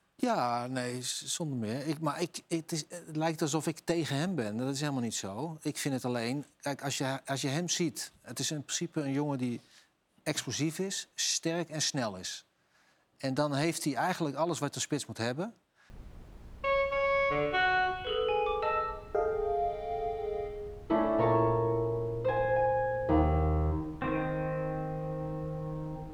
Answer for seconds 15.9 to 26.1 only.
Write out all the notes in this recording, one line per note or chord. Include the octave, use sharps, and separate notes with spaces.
C#5
C#5
D3
F#4
G#4 A4 B4
G#5
D6
D#5 A5 E6
G#4 A4 D#5 F5 G5
A3 C#4 D4 E4 A4
A#2 A#4 C#5 A5 C#6
C5 G#5
G#5
D#2
D#3 C4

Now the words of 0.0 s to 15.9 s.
Ja, nee, zonder meer. Ik, maar ik, het, is, lijkt alsof ik tegen hem ben. Dat is helemaal niet zo. Ik vind het alleen... Kijk, als je, als je hem ziet... Het is in principe een jongen die explosief is, sterk en snel is. En dan heeft hij eigenlijk alles wat de spits moet hebben.